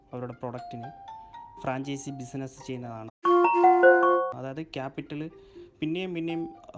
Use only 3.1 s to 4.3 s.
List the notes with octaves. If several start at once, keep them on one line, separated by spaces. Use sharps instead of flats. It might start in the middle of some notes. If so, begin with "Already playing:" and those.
F4 C#6
A#5
F4
F#5
C5
C#6